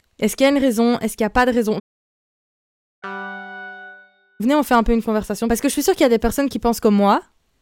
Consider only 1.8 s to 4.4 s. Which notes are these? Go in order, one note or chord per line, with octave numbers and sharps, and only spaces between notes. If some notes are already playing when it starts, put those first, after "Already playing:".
G3 F#5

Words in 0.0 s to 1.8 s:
Est-ce qu'il y a une raison? Est-ce qu'il n'y a pas de raison?